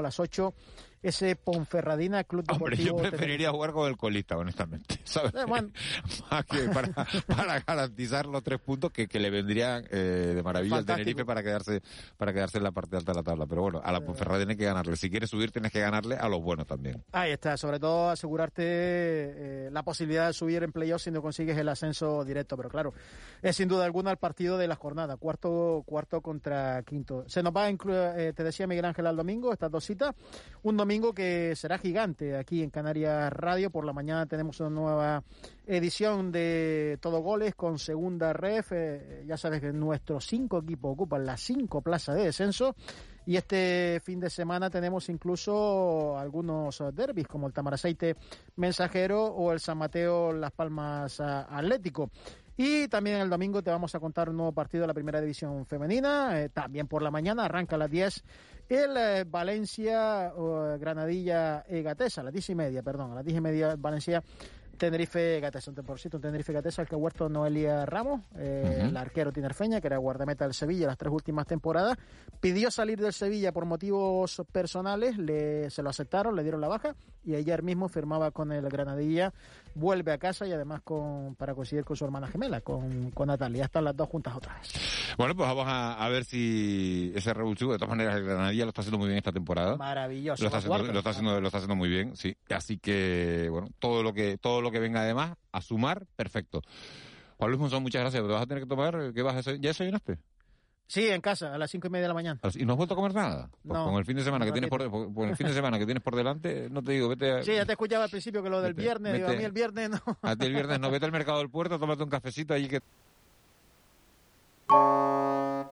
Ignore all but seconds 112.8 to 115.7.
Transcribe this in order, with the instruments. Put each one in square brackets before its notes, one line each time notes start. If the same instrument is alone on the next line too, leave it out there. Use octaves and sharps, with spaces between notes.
[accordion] C#3 [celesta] D5 A5 C#6